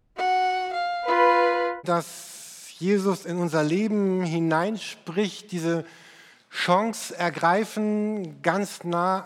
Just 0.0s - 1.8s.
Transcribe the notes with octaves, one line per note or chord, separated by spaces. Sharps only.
F#4 F#5
F5
F4 B4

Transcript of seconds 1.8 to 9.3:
dass Jesus in unser Leben hineinspricht, diese Chance ergreifen, ganz nah